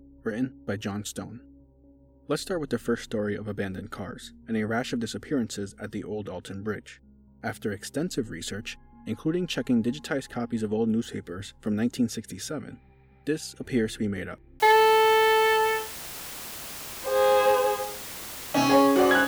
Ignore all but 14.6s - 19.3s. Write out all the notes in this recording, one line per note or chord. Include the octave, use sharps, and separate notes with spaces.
A4
G#4 C5
C3 C#4 D#4
G#4 C#5
G#2 F#4 D5
F#6 G#6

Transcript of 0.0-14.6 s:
written by Jon Stone. Let's start with the first story of abandoned cars and a rash of disappearances at the Old Alton Bridge. After extensive research, including checking digitized copies of old newspapers from 1967, this appears to be made up.